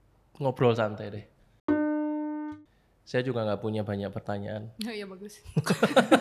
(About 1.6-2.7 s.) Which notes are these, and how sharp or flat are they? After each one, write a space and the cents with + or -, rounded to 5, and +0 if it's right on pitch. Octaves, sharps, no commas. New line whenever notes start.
D4 +45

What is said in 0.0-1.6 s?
ngobrol santai deh.